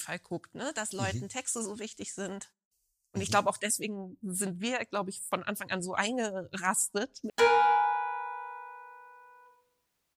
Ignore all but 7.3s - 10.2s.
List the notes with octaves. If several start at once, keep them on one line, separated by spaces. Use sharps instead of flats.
A#4 B4 G#5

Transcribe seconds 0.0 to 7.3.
Fall guckt, ne, dass Leuten Mhm. Texte so wichtig sind. Und ich Mhm. glaube auch deswegen sind wir, glaube ich, von Anfang an so eingerastet Mhm.